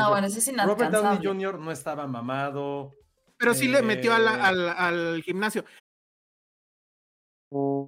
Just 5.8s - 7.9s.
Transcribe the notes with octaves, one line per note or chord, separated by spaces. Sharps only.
C#3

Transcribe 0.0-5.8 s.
No, bueno, eso es Robert Downey. Jr. no estaba mamado. Pero sí le Eh, metió la- al, al gimnasio.